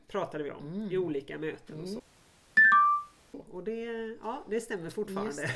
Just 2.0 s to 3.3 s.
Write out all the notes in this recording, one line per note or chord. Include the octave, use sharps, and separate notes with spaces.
A6
G6
D6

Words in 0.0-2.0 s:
pratade vi om i olika möten och så.